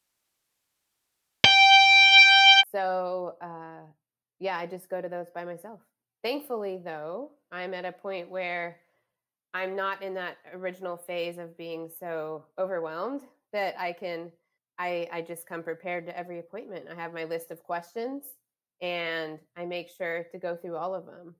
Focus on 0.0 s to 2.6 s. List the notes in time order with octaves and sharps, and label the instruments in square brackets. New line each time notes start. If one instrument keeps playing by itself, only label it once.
[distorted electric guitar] G5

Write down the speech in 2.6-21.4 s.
So uh, yeah, I just go to those by myself. Thankfully, though, I'm at a point where I'm not in that original phase of being so overwhelmed that I can I I just come prepared to every appointment. I have my list of questions and I make sure to go through all of them.